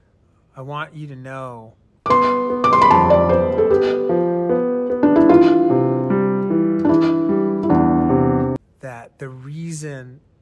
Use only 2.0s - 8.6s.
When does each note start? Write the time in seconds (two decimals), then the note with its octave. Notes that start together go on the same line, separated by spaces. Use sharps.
2.06 D6
2.10 B3 C6
2.50 B3
2.64 D6
2.73 C6
2.82 B5
2.91 F2 A5
3.10 D5
3.29 B3 C5
3.58 A4
3.70 B3 G4
4.09 F3
4.49 B3
4.90 B3
5.03 D4
5.16 E4
5.29 E3 F4
5.70 C3
6.10 G3
6.50 E3
6.85 D4
6.89 E3 E4
7.29 G3
7.63 E4
7.70 E2 D4
8.09 C3